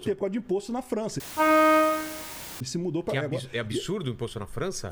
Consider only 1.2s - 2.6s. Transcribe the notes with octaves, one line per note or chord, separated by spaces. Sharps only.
D#4